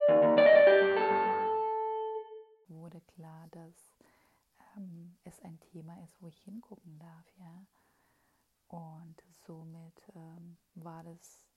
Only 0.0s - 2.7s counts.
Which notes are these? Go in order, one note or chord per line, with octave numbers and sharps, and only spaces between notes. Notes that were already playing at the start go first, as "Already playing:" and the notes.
Already playing: D5
D#2
D#2
G2 D5
D#5
G2 D5
G2 G4
G2
G2 A4
G2
G2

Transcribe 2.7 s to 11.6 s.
wurde klar, dass ähm, es ein Thema ist, wo ich hingucken darf, ja. Und somit ähm, war das